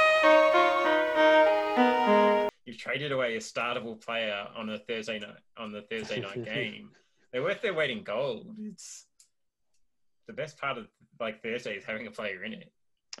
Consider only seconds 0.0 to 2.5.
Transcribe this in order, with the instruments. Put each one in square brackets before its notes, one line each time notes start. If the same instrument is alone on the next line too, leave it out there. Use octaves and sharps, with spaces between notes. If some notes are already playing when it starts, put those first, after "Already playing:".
Already playing: [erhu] D#5
[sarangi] D#4 [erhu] C#5
[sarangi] F4 [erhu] C#5
[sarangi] D#4 [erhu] B4
[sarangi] D#4 [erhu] A#4
[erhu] G#4
[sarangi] B3 [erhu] A#4
[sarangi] G#3